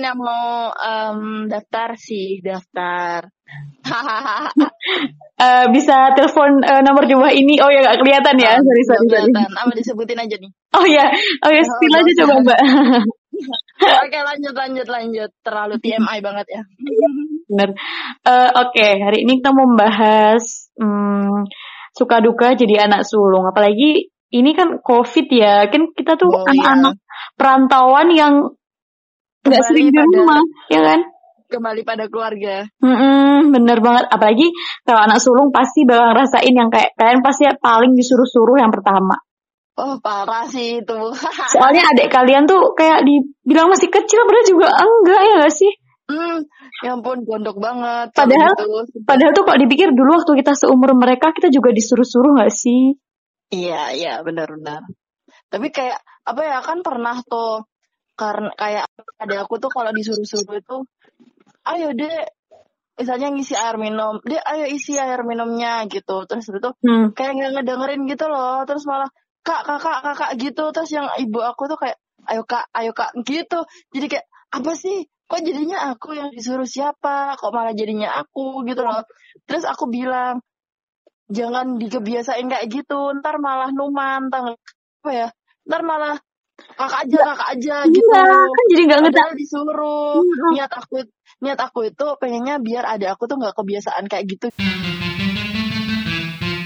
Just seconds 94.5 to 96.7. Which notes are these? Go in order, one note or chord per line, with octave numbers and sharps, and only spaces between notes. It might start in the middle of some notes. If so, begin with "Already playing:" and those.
G3
F#3
F3
F3
G3
G#3
A3
A3
A3
E3
F3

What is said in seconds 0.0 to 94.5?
yang mau em, daftar sih, daftar. Eh, bisa telepon eh, nomor di bawah ini. Oh ya nggak kelihatan ya. Sorry sorry sorry. Kelihatan. Apa disebutin aja nih. Oh ya, oh ya spill aja coba mbak. Oke, lanjut, lanjut, lanjut. Terlalu TMI banget ya. Bener. Eh, Oke, hari ini kita mau membahas hmm, suka duka jadi anak sulung. Apalagi ini kan COVID ya, kan kita tuh Oh, anak-anak perantauan yang nggak sering di rumah, ya kan? Kembali pada keluarga. Mm-mm, bener banget. Apalagi kalau anak sulung pasti bakal ngerasain yang kayak kalian pasti paling disuruh-suruh yang pertama. Oh, parah sih itu. Soalnya adik kalian tuh kayak dibilang masih kecil, padahal juga enggak ya gak sih? hmm, ya ampun, gondok banget. Padahal- gitu. Padahal tuh kalau dipikir dulu waktu kita seumur mereka, kita juga disuruh-suruh gak sih? Iya, iya, benar-benar. Tapi kayak apa ya kan pernah tuh karena kayak ada aku tuh kalau disuruh-suruh itu, ayo deh, misalnya ngisi air minum, deh ayo isi air minumnya gitu. Terus itu Hmm. kayak nggak ngedengerin gitu loh. Terus malah kak, kakak, kakak gitu. Terus yang ibu aku tuh kayak, ayo kak, ayo kak gitu. Jadi kayak apa sih? Kok jadinya aku yang disuruh siapa? Kok malah jadinya aku gitu loh. Terus aku bilang, jangan dikebiasain kayak gitu ntar malah numan ntar apa ya ntar malah kakak aja kakak aja gitu. Iya, kan jadi gak ngetak. padahal disuruh. Mhm. niat aku niat aku itu pengennya biar ada aku tuh nggak kebiasaan kayak gitu